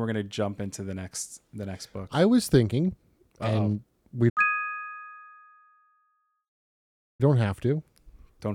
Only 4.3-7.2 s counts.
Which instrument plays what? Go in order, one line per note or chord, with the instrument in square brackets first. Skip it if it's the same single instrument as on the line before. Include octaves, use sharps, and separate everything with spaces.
[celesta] D#6 G#6 D#7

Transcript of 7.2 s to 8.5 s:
don't have to. Don't